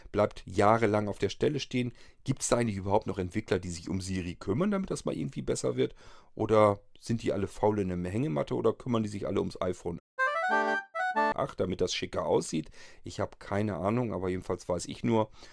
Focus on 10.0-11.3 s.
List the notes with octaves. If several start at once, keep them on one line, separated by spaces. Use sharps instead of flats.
C5
D5
E5
F#5
A3 D4 G4 G5
G5
E5
F#5
A3 D4 A5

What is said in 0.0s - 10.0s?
bleibt jahrelang auf der Stelle stehen. Gibt es da eigentlich überhaupt noch Entwickler, die sich um Siri kümmern, damit das mal irgendwie besser wird? Oder sind die alle faul in der Hängematte oder kümmern die sich alle ums iPhone